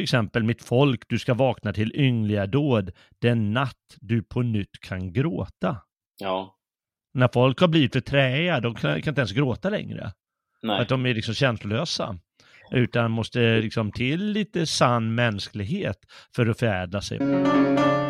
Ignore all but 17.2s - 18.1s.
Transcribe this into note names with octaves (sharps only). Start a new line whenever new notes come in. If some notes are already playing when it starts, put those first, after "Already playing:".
Already playing: C#3 C#4
F#3
D4
C#3 C#4
C#3 D4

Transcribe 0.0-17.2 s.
exempel, mitt folk, du ska vakna till yngliga dåd den natt du på nytt kan gråta. Ja. När folk har blivit för träiga, de kan, kan inte ens gråta längre. Nej. Att de är liksom känslolösa. Utan måste liksom till lite sann mänsklighet för att förädla sig